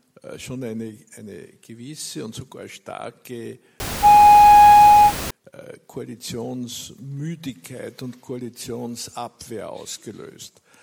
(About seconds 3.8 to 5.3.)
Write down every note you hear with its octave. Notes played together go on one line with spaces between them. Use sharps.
G#5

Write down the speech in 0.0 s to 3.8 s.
äh, schon eine, eine gewisse und sogar starke